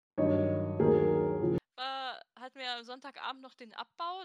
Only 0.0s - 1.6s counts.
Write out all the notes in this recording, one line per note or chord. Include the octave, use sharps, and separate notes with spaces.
G2 D#3 F#3 C#5 D#5
D#2 D#3 F#3 G#4 A#4
C#3 F3